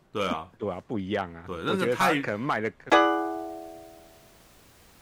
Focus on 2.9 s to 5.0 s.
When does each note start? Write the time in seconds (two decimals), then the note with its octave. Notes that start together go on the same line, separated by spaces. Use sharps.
2.92 E4 G#4 D5 F#5